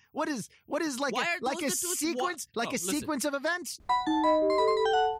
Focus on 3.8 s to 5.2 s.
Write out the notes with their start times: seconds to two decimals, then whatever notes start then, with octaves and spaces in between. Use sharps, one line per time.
3.89 F#5 B5
4.07 D#4 A5
4.24 D#5 B5
4.42 G4
4.50 C6
4.58 A4 B5
4.68 C6
4.76 A4 B5
4.86 G5
4.93 F#5 A5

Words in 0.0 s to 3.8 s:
What is what is like Why a like a sequence like Oh, a listen. sequence of events?